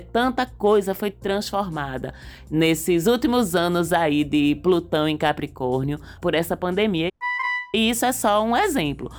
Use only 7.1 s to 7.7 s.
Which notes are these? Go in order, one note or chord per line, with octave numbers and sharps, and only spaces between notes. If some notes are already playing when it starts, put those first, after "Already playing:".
B5
C6
B5